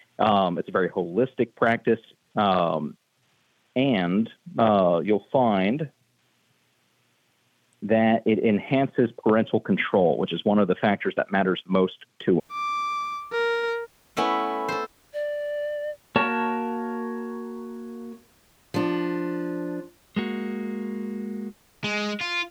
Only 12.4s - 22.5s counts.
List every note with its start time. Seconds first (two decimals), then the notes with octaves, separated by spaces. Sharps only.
12.52 D6
13.32 A#4
14.17 A3 B3 C#4 E4
14.69 A4 C5
15.14 D5
16.16 A#3 F#4 A#4 C#5 A5
18.74 F3 D4
20.16 G#3 A#3 F#4
21.84 G#3
22.21 F4